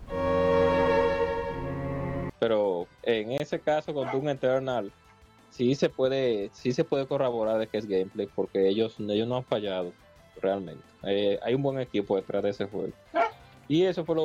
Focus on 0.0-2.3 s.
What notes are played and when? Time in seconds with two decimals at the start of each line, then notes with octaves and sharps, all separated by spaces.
0.10 F2 D#3 A#4 C#5
1.47 F2 C#3 F3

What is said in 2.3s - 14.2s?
pero en ese caso con Doom Eternal sí se puede, sí se puede corroborar de que es gameplay porque ellos, ellos no han fallado realmente. Eh, hay un buen equipo detrás de ese juego. Y eso fue lo